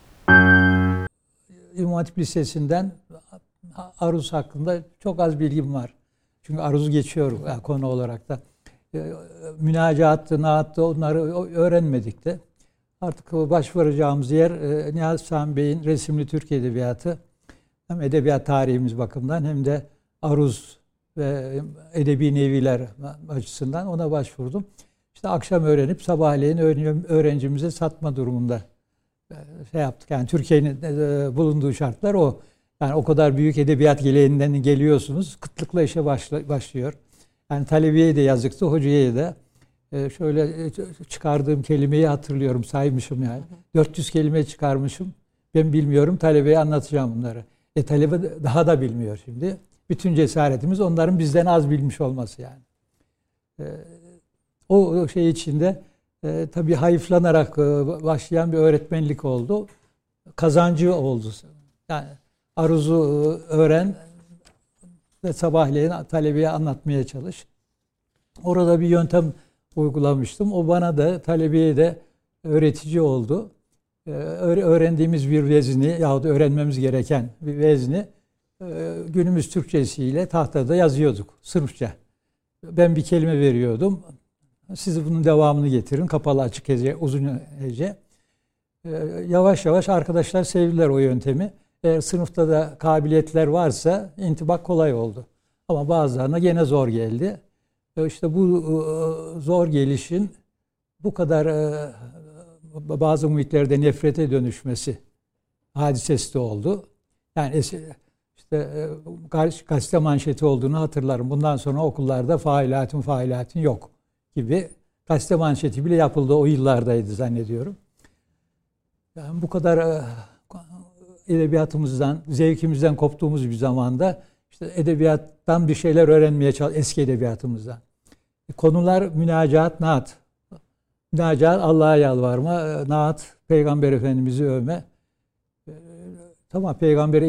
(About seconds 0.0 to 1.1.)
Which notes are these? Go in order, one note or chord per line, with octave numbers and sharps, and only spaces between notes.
F#2 G6